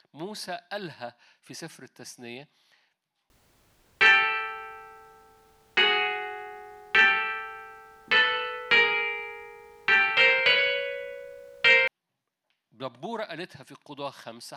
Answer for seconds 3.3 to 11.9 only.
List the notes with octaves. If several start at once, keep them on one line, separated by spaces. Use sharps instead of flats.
G4 A4
F#4 G#4
G4 A4
A4 B4
G#4 A#4
G4 A4
A#4 C5
B4 C#5
A#4 C5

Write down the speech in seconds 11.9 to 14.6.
دبورة قالتها في قضاة خمسة.